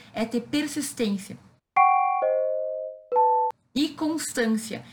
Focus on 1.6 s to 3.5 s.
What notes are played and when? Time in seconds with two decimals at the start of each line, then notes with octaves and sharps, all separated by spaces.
1.76 F#5 G5 C#6 C7 D7
2.22 C5 D#5
3.12 B4 A5